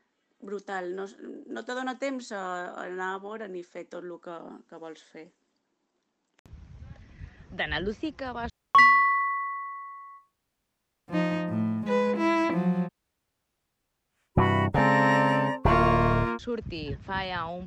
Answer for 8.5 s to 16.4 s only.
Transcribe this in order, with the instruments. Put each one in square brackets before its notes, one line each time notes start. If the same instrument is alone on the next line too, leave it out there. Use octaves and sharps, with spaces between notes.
[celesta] C#6 B6
[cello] F3 D#4
A2
G#3 B4
E4
F3 F#3
[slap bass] G2 C3 E3 [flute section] F#4 B5
[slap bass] C#3 G#3 [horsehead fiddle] C4 A4 [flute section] D5 A#5
[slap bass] D1 [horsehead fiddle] A#3 F4 [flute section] C#6